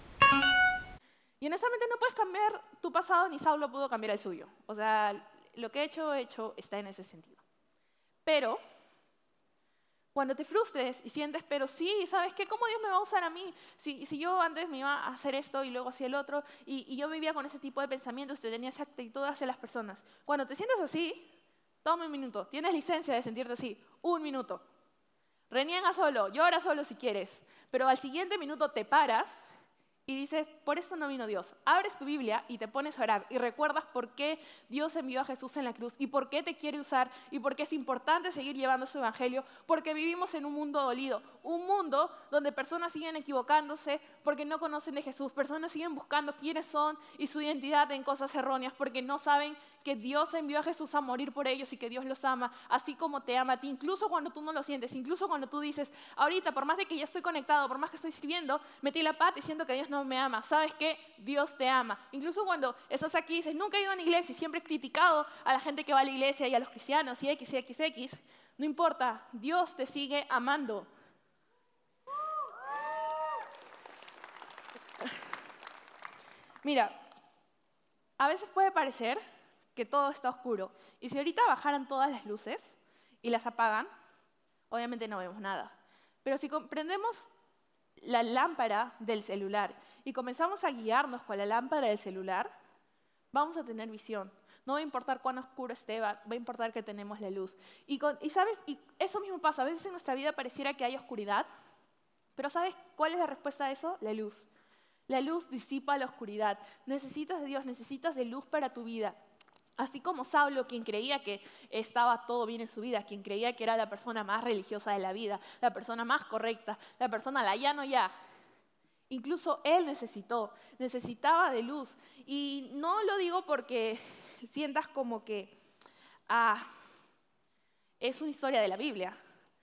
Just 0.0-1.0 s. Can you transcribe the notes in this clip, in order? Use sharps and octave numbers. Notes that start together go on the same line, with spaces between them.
C#5
C#4
F#5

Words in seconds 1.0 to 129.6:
Y honestamente no puedes cambiar tu pasado ni Saulo pudo cambiar el suyo. O sea, lo que he hecho, he hecho está en ese sentido. Pero cuando te frustres y sientes, pero sí, ¿sabes qué? ¿Cómo Dios me va a usar a mí? Si, yo antes me iba a hacer esto y luego hacía el otro, y, yo vivía con ese tipo de pensamientos, te tenía esa actitud hacia las personas. Cuando te sientes así, toma un minuto. Tienes licencia de sentirte así. Un minuto. Reniega solo, llora solo si quieres, pero al siguiente minuto te paras y dices, por eso no vino Dios. Abres tu Biblia y te pones a orar y recuerdas por qué Dios envió a Jesús en la cruz y por qué te quiere usar y por qué es importante seguir llevando su evangelio, porque vivimos en un mundo dolido, un mundo donde personas siguen equivocándose porque no conocen de Jesús, personas siguen buscando quiénes son y su identidad en cosas erróneas porque no saben que Dios envió a Jesús a morir por ellos y que Dios los ama, así como te ama a ti, incluso cuando tú no lo sientes, incluso cuando tú dices, ahorita, por más de que ya estoy conectado, por más que estoy escribiendo, metí la pata diciendo que Dios no me ama. ¿Sabes qué? Dios te ama. Incluso cuando estás aquí y dices, nunca he ido a una iglesia y siempre he criticado a la gente que va a la iglesia y a los cristianos y X, X, X, no importa, Dios te sigue amando. Mira, a veces puede parecer que todo está oscuro. Y si ahorita bajaran todas las luces y las apagan, obviamente no vemos nada. Pero si comprendemos la lámpara del celular y comenzamos a guiarnos con la lámpara del celular, vamos a tener visión. No va a importar cuán oscuro esté, va, a importar que tenemos la luz. Y, sabes, y eso mismo pasa, a veces en nuestra vida pareciera que hay oscuridad, pero ¿sabes cuál es la respuesta a eso? La luz. La luz disipa la oscuridad. Necesitas de Dios, necesitas de luz para tu vida. Así como Saulo, quien creía que estaba todo bien en su vida, quien creía que era la persona más religiosa de la vida, la persona más correcta, la persona la ya no ya. Incluso él necesitó, necesitaba de luz. Y no lo digo porque sientas como que ah, es una historia de la Biblia.